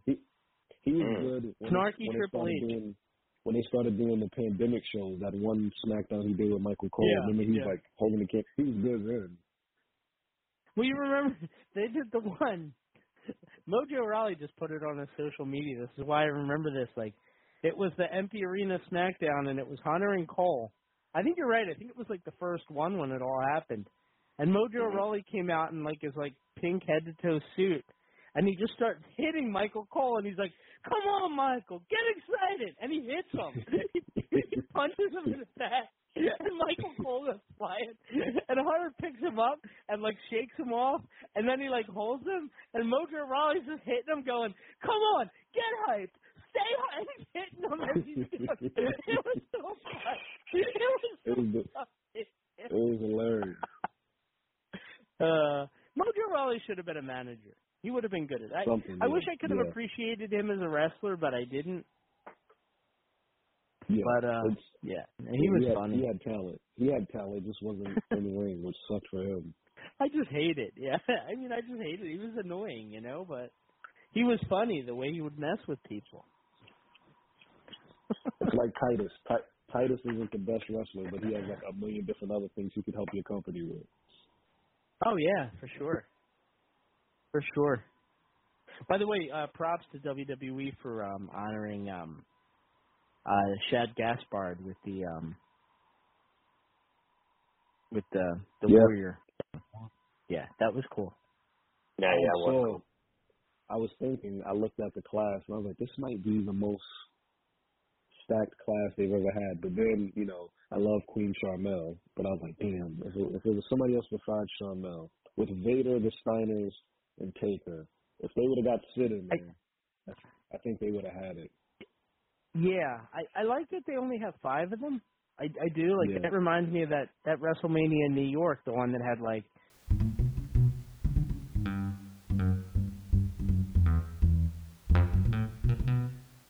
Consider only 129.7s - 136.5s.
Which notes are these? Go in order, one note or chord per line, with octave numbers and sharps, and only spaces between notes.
G#2
A2
B2
C#3
B2
C#3
D3
C#3
G#2
G2
G2
F#2
G2
G2
G2
F#2
F2
E2
E2
E2
F2
F#2
A#2
A2
B2
A#2
C3
B2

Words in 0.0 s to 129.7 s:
He was Mm. good. When Snarky when they Triple H. Doing, when they started doing the pandemic shows, that one SmackDown he did with Michael Cole, Yeah, remember he was like holding the camera. He was good then. Well, you remember they did the one. Mojo Rawley just put it on his social media. This is why I remember this. Like, it was the empty arena SmackDown, and it was Hunter and Cole. I think you're right. I think it was like the first one when it all happened. And Mojo mm-hmm. Rawley came out in like his like pink head to toe suit, and he just starts hitting Michael Cole, and he's like, "Come on, Michael, get excited!" And he hits him. he punches him in the back, and Michael Cole goes flying, and Hunter picks him up and like shakes him off, and then he like holds him, and Mojo Rawley's just hitting him, going, "Come on, get hyped." Stay high. And he's hitting him as he's it. Was so fun. It was so It was, it was hilarious. Uh, Mojo Rawley should have been a manager. He would have been good at that. Something, I yeah, wish I could have yeah. appreciated him as a wrestler, but I didn't. Yeah, But uh, it's, yeah, he was had, funny. He had talent. He had talent. Just wasn't in the ring, which sucked for him. I just hate it. Yeah, I mean, I just hate it. He was annoying, you know, but he was funny the way he would mess with people. It's like Titus. Ti- Titus isn't the best wrestler, but he has like a million different other things he could help your company with. Oh yeah, for sure, for sure. By the way, uh, props to WWE for um, honoring um, uh, Shad Gaspard with the um, with the the Yeah. Warrior. Yeah, that was cool. Yeah, yeah. So, I was thinking, I looked at the class and I was like, this might be the most stacked class they've ever had. But then, you know, I love Queen Sharmell, but I was like, damn, if it, if it was somebody else besides Sharmell, with Vader, the Steiners, and Taker, if they would have got Sid in there, I, I think they would have had it. Yeah, I I like that they only have five of them. I I do like Yeah. that reminds me of that that WrestleMania in New York, the one that had like